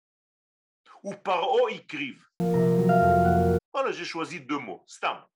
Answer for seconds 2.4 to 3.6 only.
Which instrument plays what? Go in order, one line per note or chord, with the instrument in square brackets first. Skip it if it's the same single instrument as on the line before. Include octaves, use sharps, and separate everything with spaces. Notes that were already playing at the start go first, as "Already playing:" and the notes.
Already playing: [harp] F3 A#3
C3 A#5
F#3
F5
F2
A#3 F#5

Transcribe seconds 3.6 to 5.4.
Voilà, j'ai choisi deux mots. Stam